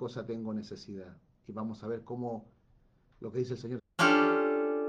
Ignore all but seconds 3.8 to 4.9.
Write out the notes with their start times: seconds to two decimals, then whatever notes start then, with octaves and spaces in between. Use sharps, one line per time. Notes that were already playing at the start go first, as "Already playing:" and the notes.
3.99 C#4 D4 F4 G4 A4